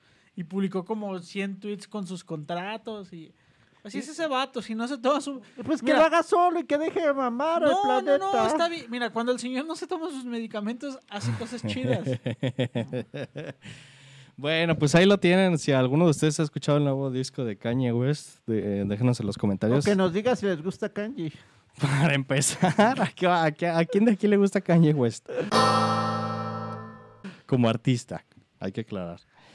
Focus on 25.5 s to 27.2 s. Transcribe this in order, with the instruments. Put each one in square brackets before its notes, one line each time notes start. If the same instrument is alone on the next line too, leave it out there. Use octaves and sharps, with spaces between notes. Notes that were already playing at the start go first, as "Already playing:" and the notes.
[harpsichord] A1 D3 C4 D4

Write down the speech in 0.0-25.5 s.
Y publicó como 100 tweets con sus contratos y... Así es ese vato, si no se toma su... Pues que lo haga solo y que deje de mamar al No, no, planeta. no, está bien. Mira, cuando el señor no se toma sus medicamentos, hace cosas chidas. Bueno, pues ahí lo tienen. Si alguno de ustedes ha escuchado el nuevo disco de Kanye West, de- eh, déjenos en los O comentarios. que nos diga si les gusta Kanji. Para empezar, ¿a, qué- a qué- a quién de aquí le gusta Kanye West?